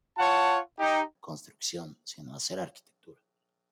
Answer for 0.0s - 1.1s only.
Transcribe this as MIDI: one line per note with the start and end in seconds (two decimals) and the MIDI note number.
0.18 0.58 65
0.18 0.58 73
0.18 0.58 78
0.18 0.58 81
0.79 1.00 63
0.79 1.00 67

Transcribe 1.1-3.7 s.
construcción, sino hacer arquitectura.